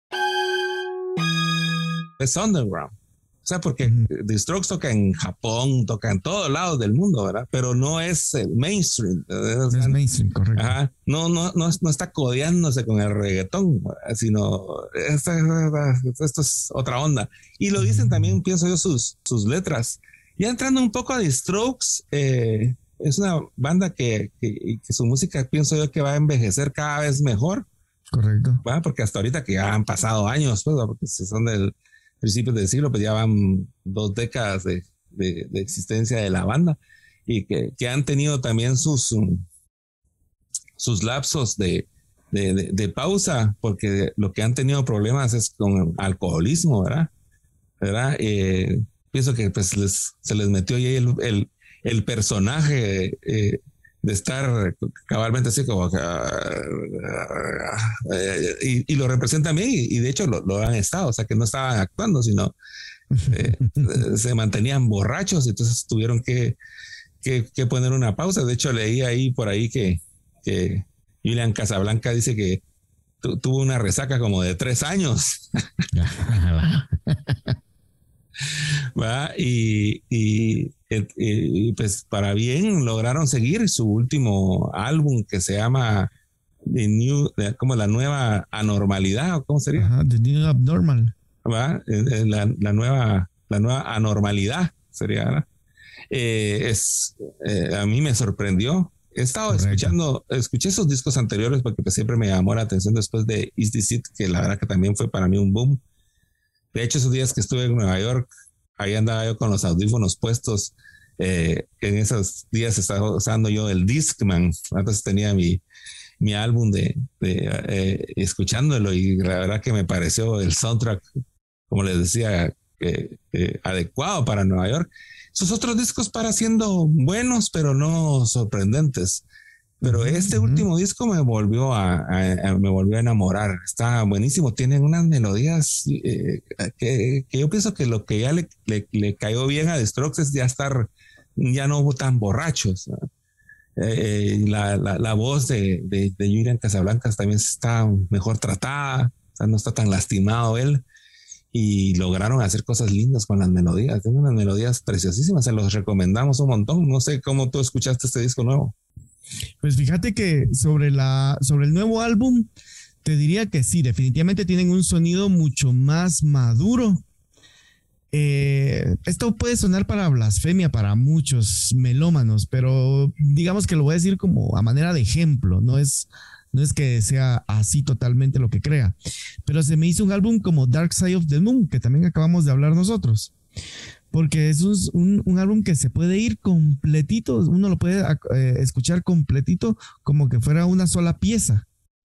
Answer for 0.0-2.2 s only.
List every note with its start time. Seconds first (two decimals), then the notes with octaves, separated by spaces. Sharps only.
0.12 F#4 G#5 G6
1.17 E3 D#6 G#6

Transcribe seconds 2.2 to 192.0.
es underground. O sea, porque The Strokes toca en Japón, toca en todos lados del mundo, ¿verdad? Pero no es mainstream. es mainstream, correcto. No, no, no, no, está codeándose con el reggaetón, sino esto, es otra onda. Y lo dicen también, pienso yo, sus, sus letras. Ya entrando un poco a The Strokes, eh, es una banda que, su música pienso yo que va a envejecer cada vez mejor. Correcto. Porque hasta ahorita que ya han pasado años, pues, porque son del principio del siglo, pues ya van dos décadas de, existencia de la banda y que, han tenido también sus, sus lapsos de, de, pausa, porque lo que han tenido problemas es con alcoholismo, ¿verdad? ¿verdad? Eh, pienso que pues se les metió ahí el, el, personaje eh, de estar cabalmente así como y, y, lo representan bien y, de hecho lo, han estado, o sea que no estaban actuando, sino eh, se mantenían borrachos, y entonces tuvieron que, que, poner una pausa. De hecho leí ahí por ahí que, que Julian Casablanca dice que tuvo una resaca como de tres años. Y, y, pues para bien lograron seguir su último álbum que se llama The New, como la nueva anormalidad, ¿o cómo sería? The New Abnormal. ¿Va? Eh, eh, la, la, nueva, la nueva anormalidad sería. Eh, es, a mí me sorprendió. He estado escuchando, escuché esos discos anteriores porque pues, siempre me llamó la atención después de Is This It, que la verdad que también fue para mí un boom. De hecho, esos días que estuve en Nueva York, ahí andaba yo con los audífonos puestos. en esos días estaba usando yo el Discman. Entonces tenía mi, mi álbum de, de escuchándolo y la verdad que me pareció el soundtrack como les decía, adecuado para Nueva York. Sus otros discos para siendo buenos, pero no sorprendentes. Pero este último disco me volvió a, me volvió a enamorar. Está buenísimo. Tienen unas melodías eh, que, yo pienso que lo que ya le, le, cayó bien a The Strokes es ya estar, ya no tan borrachos. Eh, la, la, voz de, de, de Julian Casablancas también está mejor tratada. O sea, no está tan lastimado él y lograron hacer cosas lindas con las melodías. Tienen unas melodías preciosísimas, se los recomendamos un montón. No sé cómo tú escuchaste este disco nuevo. Pues fíjate que sobre, la, sobre el nuevo álbum, te diría que sí, definitivamente tienen un sonido mucho más maduro. Eh, esto puede sonar para blasfemia para muchos melómanos, pero digamos que lo voy a decir como a manera de ejemplo, no es no es que sea así totalmente lo que crea, pero se me hizo un álbum como Dark Side of the Moon, que también acabamos de hablar nosotros. Porque es un, álbum que se puede ir completito, uno lo puede eh, escuchar completito como que fuera una sola pieza